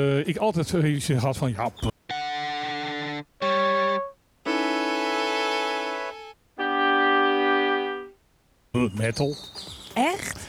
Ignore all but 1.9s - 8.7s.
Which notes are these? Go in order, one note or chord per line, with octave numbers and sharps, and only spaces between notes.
D3 F#5
G3 C#5
C#4 D#4 E4 A4 B4 C#5 E5 G#5
B3 D4 G4